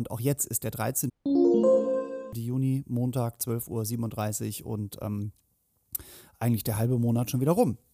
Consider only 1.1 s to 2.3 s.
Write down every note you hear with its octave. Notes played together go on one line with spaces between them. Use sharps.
C#4
F4
A#4
A3
C5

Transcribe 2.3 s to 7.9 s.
Juni, Montag, 12.37 Uhr und ähm, eigentlich der halbe Monat schon wieder rum.